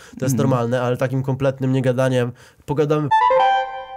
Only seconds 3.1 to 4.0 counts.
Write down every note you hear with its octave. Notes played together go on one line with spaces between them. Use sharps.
A5
B5
C5
G5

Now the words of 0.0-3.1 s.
Mhm. jest normalne, ale takim kompletnym niegadaniem pogadamy